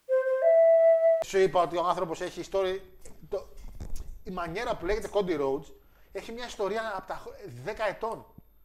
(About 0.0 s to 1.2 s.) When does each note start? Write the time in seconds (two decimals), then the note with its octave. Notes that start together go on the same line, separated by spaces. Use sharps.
0.09 C5
0.26 C5
0.42 E5